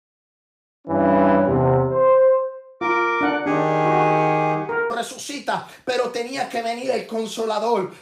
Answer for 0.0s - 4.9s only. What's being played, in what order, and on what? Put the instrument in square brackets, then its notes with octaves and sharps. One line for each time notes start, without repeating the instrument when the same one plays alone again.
[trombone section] G2 E3 C#4
E2 C3
C5
[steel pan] F4 [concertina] A#4 D6
[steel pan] D4 F#5
[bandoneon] D#3 G4 F#5 [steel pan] D4 [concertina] G#4 G#5
[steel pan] F#4
A#4